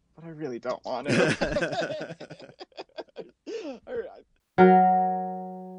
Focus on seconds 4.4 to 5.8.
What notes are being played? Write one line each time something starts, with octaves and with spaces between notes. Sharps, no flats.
F#3 A#4